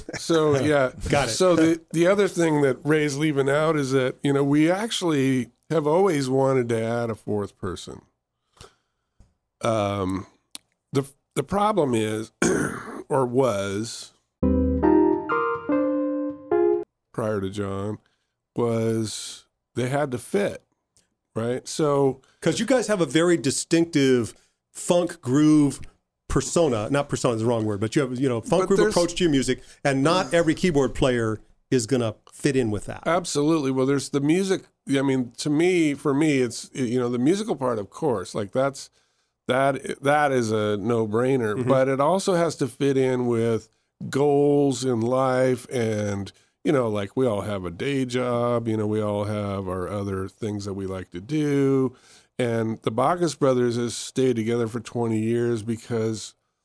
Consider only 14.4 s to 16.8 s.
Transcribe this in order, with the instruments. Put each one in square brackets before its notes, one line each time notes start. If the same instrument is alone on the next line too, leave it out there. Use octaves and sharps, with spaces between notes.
[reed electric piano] D#2 G3 C4 B4
D#4 F4 G4 A5 A#5
A#4 C6 D6 D#6 F6
D4 C5
F4 G#4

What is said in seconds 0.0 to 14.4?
so yeah, Got it. So the the other thing that Ray's leaving out is that you know we actually have always wanted to add a fourth person. Um, the the problem is, or was,